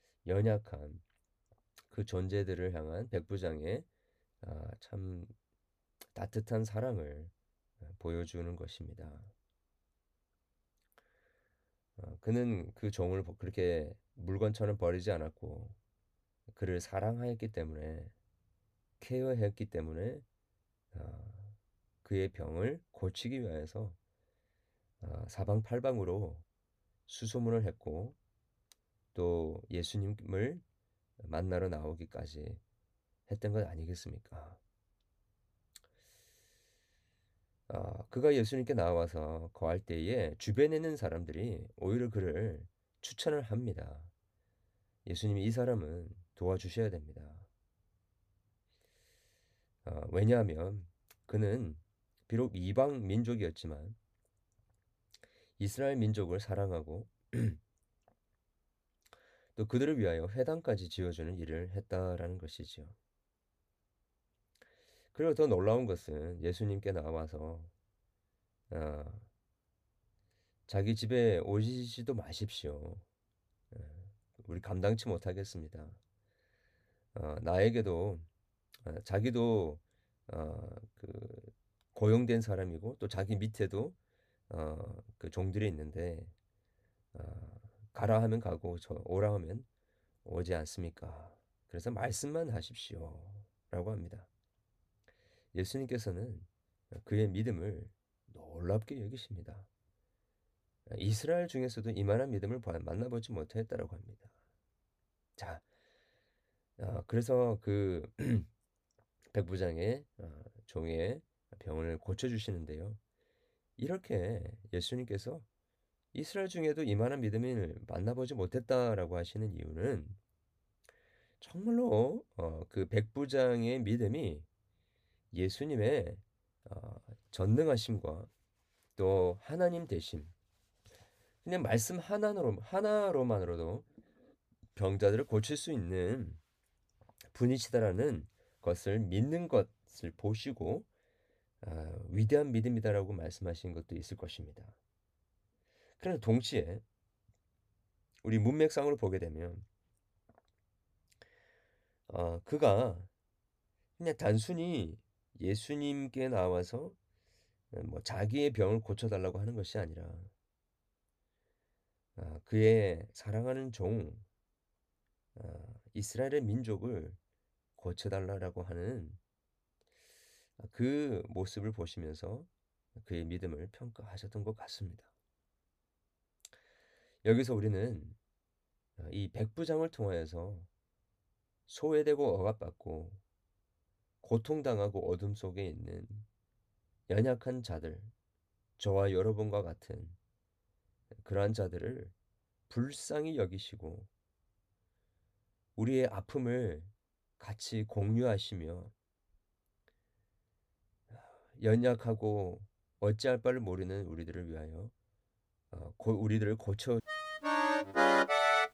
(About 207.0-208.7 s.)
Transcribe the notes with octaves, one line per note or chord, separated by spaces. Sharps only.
D#5
D4 D#4 C#5
G2
G3 C#4 F4 G#4 B4 D#5
A4 D5 E5 F#5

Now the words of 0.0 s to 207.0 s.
연약한 그 존재들을 향한 백부장의 아, 참 따뜻한 사랑을 보여주는 것입니다. 어, 그는 그 종을 그렇게 물건처럼 버리지 않았고 그를 사랑하였기 때문에 케어했기 때문에 어, 그의 병을 고치기 위해서 어, 사방팔방으로 수소문을 했고 또 예수님을 만나러 나오기까지 했던 것 아니겠습니까? 어, 그가 예수님께 나와서 거할 때에 주변에 있는 사람들이 오히려 그를 추천을 합니다. 예수님이 이 사람은 도와주셔야 됩니다. 어, 왜냐하면 그는 비록 이방 민족이었지만 이스라엘 민족을 사랑하고 또 그들을 위하여 회당까지 지어주는 일을 했다라는 것이지요. 그리고 더 놀라운 것은 예수님께 나와서 어, 자기 집에 오시지도 마십시오. 어, 우리 감당치 못하겠습니다. 어, 나에게도 어, 자기도 어, 그 고용된 사람이고 또 자기 밑에도 어, 그 종들이 있는데 어, 가라 하면 가고 저 오라 하면 오지 않습니까? 그래서 말씀만 하십시오라고 합니다. 예수님께서는 그의 믿음을 놀랍게 여기십니다. 이스라엘 중에서도 이만한 믿음을 만나보지 못했다라고 합니다. 자, 어, 그래서 그 백부장의 어, 종의 병을 고쳐주시는데요. 이렇게 예수님께서 이스라엘 중에도 이만한 믿음을 만나보지 못했다라고 하시는 이유는 정말로 어, 그 백부장의 믿음이 예수님의 어, 전능하심과 또 하나님 되심 그냥 말씀 하나로 하나로만으로도 병자들을 고칠 수 있는 분이시다라는 것을 믿는 것을 보시고 어, 위대한 믿음이다라고 말씀하신 것도 있을 것입니다. 그러나 동시에 우리 문맥상으로 보게 되면 어, 그가 그냥 단순히 예수님께 나와서 뭐 자기의 병을 고쳐달라고 하는 것이 아니라 아, 그의 사랑하는 종 아, 이스라엘의 민족을 고쳐달라고 하는 그 모습을 보시면서 그의 믿음을 평가하셨던 것 같습니다. 여기서 우리는 이 백부장을 통하여서 소외되고 억압받고 고통당하고 어둠 속에 있는 연약한 자들, 저와 여러분과 같은 그러한 자들을 불쌍히 여기시고 우리의 아픔을 같이 공유하시며 연약하고 어찌할 바를 모르는 우리들을 위하여 어, 우리들을 고쳐